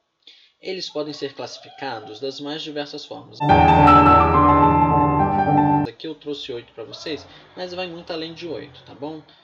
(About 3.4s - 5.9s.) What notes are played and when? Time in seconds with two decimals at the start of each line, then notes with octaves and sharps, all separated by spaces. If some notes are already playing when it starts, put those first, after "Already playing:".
Already playing: D3 A5
3.49 E2 G5
3.68 A5
3.77 D3
3.87 E6
4.06 E2 E6
4.20 D6
4.34 D3 C6
4.48 A5
4.62 E2 A5
4.81 A5
4.91 D3
5.00 A5
5.19 G2 G5
5.38 G5
5.47 D3
5.57 A5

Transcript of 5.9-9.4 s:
Aqui eu trouxe oito para vocês, mas vai muito além de oito, tá bom?